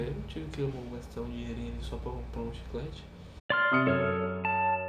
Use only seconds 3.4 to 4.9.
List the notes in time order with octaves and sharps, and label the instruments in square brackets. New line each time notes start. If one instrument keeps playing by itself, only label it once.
[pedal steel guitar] D5 C6 F6
[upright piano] C3 D#6 C#7
[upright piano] F#2 [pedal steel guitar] A4 C#5 F6
[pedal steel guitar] A5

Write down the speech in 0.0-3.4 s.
Eu tive que eu gastar um dinheirinho só pra comprar um chiclete.